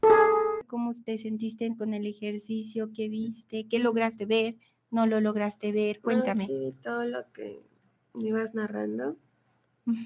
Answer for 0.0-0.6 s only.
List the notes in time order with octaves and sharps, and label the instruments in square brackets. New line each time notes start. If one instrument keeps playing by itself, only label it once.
[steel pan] A4
G#4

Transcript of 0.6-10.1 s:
cómo te sentiste con el ejercicio, qué viste, qué lograste ver, no lo lograste ver. Cuéntame. sí, todo lo que ibas narrando.